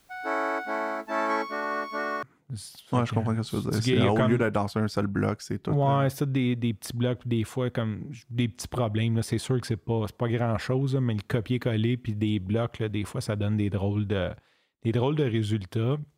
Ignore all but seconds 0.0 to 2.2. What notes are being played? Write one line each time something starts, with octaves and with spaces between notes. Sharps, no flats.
F#5
C#4 E4 A4
A3 C#4 E4 A4
A3 C#4 E4 A4 A5
C#6
A3 D4 F#4
A3 D4 F#4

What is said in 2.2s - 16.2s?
c'est- Ouais, je comprends ce que tu veux dire. C'est- Au comme- lieu d'être dans un seul bloc, c'est tout. euh, Ouais, c'est ça, des, des petits blocs, puis des fois, comme des petits problèmes. C'est sûr que c'est pas, c'est pas grand-chose, mais le copier-coller, puis des blocs, là, des fois, ça donne des drôles de, des drôles de résultats.